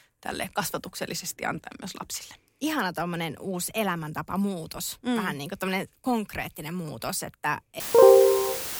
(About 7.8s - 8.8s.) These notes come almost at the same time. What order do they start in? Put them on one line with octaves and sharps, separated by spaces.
A#4 C5 G4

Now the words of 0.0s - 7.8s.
tälle kasvatuksellisesti antaa myös lapsille. Ihana tuommoinen uusi elämäntapa muutos, mm. vähän niin kuin konkreettinen muutos, että,